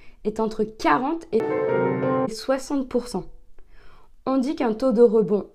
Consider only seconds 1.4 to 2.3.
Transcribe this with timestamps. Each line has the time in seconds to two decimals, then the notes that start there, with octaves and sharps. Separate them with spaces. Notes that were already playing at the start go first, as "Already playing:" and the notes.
Already playing: C3 F#3 D#4 F#4 A4
1.50 C5
1.68 C3 A#4
1.73 F#3
1.85 A4
2.02 C4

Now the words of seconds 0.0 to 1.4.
est entre 40 et